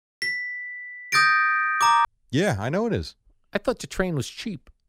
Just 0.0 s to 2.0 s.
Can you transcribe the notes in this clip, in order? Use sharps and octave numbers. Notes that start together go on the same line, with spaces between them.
B6
D#6 G6 A6 A#6 D7
A#5 D6